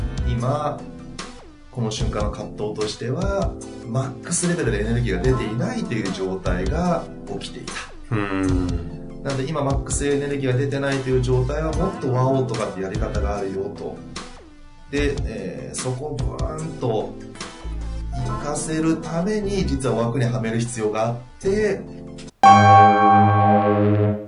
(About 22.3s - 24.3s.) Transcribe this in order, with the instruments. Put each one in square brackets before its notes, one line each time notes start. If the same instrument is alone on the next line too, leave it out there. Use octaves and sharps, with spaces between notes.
[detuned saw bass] G#2 [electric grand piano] G5 C#6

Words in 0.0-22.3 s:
今この瞬間の葛藤としてはマックスレベルでエネルギーが出ていないという状態が起きていた。なので今マックスエネルギーが出てないという状態はもっとワオとかってやり方があるよとで、えー、そこをブーンと活かせるために実は枠にはめる必要があって